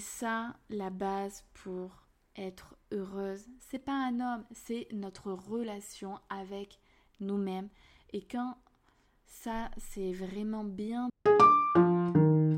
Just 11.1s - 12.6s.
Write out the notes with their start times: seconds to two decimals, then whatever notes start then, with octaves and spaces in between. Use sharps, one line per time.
11.26 G#4
11.40 D6
11.75 F3
12.15 D#3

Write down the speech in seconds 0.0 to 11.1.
ça la base pour être heureuse, c'est pas un homme, c'est notre relation avec nous-mêmes. Et quand ça, c'est vraiment bien